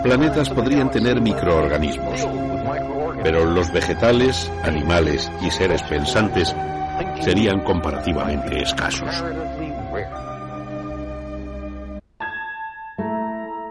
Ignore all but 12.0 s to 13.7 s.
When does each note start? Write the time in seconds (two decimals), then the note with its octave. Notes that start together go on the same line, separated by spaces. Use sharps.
12.20 A5 G#6
12.98 A3 E4 E5 A#5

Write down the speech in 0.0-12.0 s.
planetas podrían tener microorganismos, pero los vegetales, animales y seres pensantes serían comparativamente escasos.